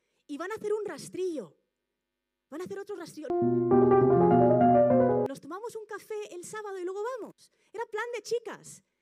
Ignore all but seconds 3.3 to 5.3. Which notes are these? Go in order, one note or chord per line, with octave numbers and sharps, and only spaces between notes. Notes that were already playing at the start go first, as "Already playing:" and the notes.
Already playing: F4
B2
B2 G4
G#4
G4
C3 G4
F4
F3 G#4
B2 F5
D5
D#5
B2 F5
D5
B2 C5
B4
G#4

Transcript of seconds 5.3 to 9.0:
Nos tomamos un café el sábado y luego vamos. Era plan de chicas.